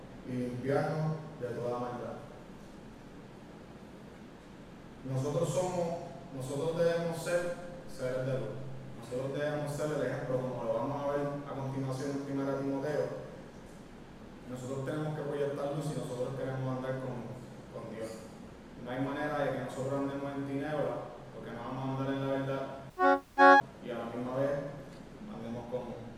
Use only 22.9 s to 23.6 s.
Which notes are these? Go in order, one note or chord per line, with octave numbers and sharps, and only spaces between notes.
C#4 F#4
C#4 F#4 G#5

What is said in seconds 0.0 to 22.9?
y limpiarnos de toda maldad. Nosotros somos, nosotros debemos ser seres de luz. Nosotros debemos ser el ejemplo, como lo vamos a ver a continuación en 1 Timoteo, nosotros tenemos que proyectar luz si nosotros queremos andar con, con Dios. No hay manera de que nosotros andemos en tiniebla, porque no vamos a andar en la verdad